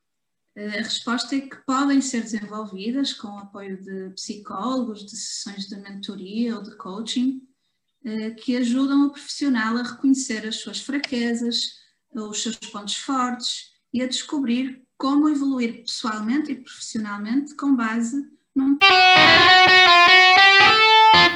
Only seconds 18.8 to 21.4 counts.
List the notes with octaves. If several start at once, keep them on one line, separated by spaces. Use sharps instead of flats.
G4
F#4
D#4
E4
F4
F#4
F#4
F4
F#4
G4
G#4
A4
F4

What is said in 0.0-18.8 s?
Uh, a resposta é que podem ser desenvolvidas com o apoio de psicólogos, de sessões de mentoria ou de coaching, uh, que ajudam o profissional a reconhecer as suas fraquezas, os seus pontos fortes e a descobrir como evoluir pessoalmente e profissionalmente com base num